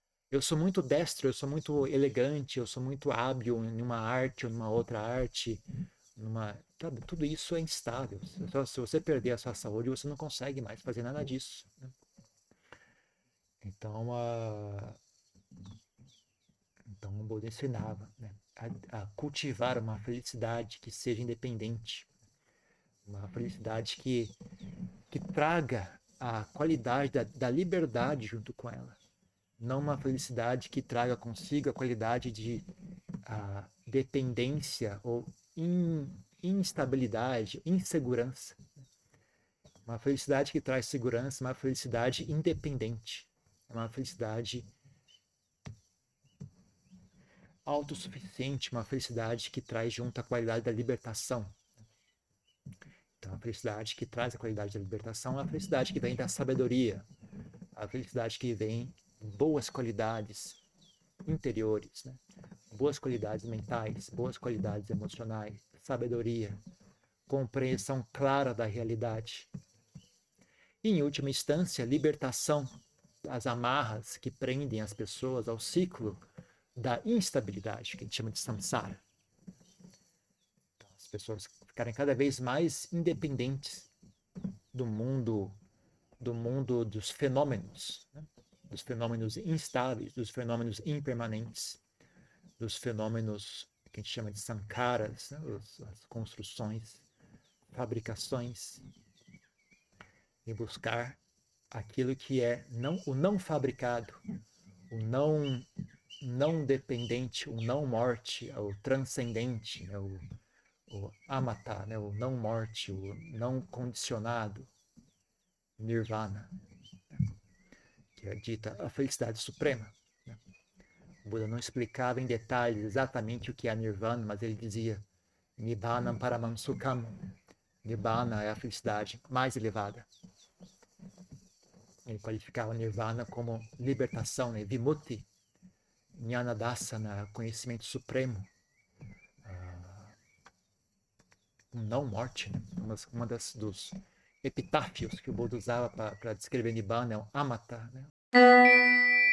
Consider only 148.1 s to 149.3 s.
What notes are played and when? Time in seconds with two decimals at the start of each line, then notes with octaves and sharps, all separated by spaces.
148.35 B3 B6
148.65 D7